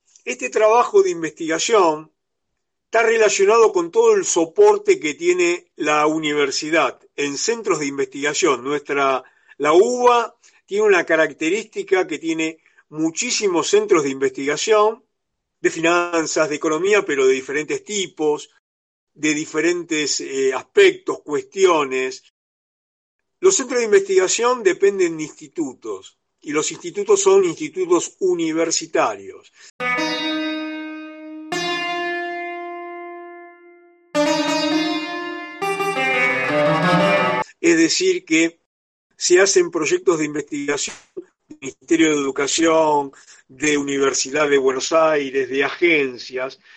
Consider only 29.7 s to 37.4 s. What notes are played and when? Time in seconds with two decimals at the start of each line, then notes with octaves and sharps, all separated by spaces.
29.80 B3
29.97 D#4
31.52 F4
34.15 D4
34.26 D#4
34.48 D#4
34.72 F4
35.62 G4
35.80 G4
35.96 C4
36.13 B3
36.31 C3
36.44 C3
36.48 D3
36.65 D#3
36.82 F3
36.99 G3
37.17 B2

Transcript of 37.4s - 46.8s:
es decir, que se hacen proyectos de investigación del Ministerio de Educación, de Universidad de Buenos Aires, de agencias,